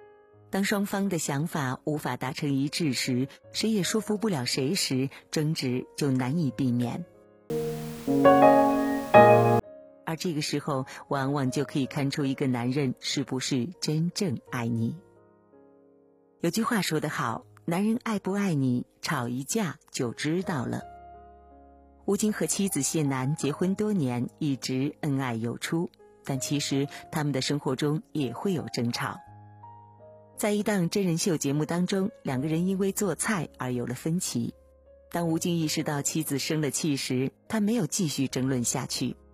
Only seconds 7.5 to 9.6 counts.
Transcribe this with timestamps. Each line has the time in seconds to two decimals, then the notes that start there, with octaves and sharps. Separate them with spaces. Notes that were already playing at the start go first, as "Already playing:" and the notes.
Already playing: D#3 A#3
8.07 C#3 A#3
8.24 C#5 F#5
8.42 D#5 G#5
9.14 A#2 G#3 D#5 G#5